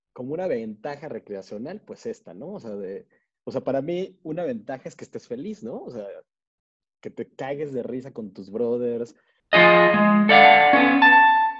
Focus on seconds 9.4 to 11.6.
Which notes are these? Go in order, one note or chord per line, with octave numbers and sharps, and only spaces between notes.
F3 F4 G#4 D#5
G#3
A4 D5 F5 F#5
B3 C#4
A5